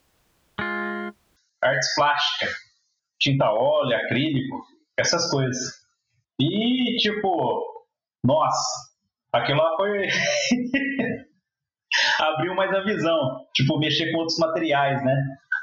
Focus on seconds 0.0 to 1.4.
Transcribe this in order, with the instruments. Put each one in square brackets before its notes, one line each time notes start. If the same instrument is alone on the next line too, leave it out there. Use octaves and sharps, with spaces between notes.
[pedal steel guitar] G#3 F4